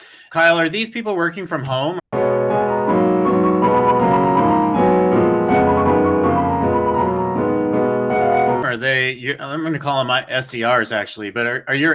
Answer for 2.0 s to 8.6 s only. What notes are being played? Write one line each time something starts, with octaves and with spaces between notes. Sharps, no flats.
B2 G#3 B3 C#5
B2 G#3 B3 G#5
A#5
G#2 F#3 A#3 B5
G#2 F#3 B3 C#6
C#6
B2 G#3 B3 B5
B5
B5
C#3 F#3 A#3 A#5
B5
A#5
G#2 F3 A#3 B5
A#5
G#2 F#3 B3 G#5
A#2 F3 G#3 B3
F2 C#3 G#3 B3 F#5
B5
C#6
F#2 D#3 G#3 B3 B5
C#6
F2 C#3 F3 A#3 C#6
B5
A#5
A#2 G#3 B3
B5
B5
A#5
B2 F#3 A#3 B5
A#5
G#2 D#3 G#3 B3
B2 G#3 B3
B2 G#3 B3 F#5
F5
F#5
B2 A#5